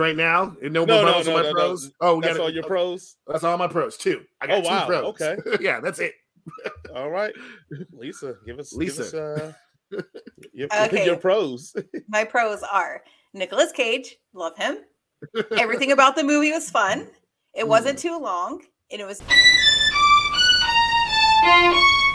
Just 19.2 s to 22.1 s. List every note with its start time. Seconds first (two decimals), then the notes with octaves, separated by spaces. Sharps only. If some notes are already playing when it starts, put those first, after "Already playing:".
19.31 B6
19.63 A6
19.95 D6
20.35 F#6
20.66 A#5
21.09 A5
21.44 F4
21.75 C#6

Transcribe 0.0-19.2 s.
right now? No, No, more no, rebuttals no, my no, no. pros. Oh, we That's got all your pros. That's all my pros. too. I got Oh, two wow. pros. Okay. yeah, that's it. All right, Lisa, give us, Lisa. give us uh, your, Okay. your pros. My pros are Nicolas Cage, love him. Everything about the movie was fun. It wasn't too long, and it was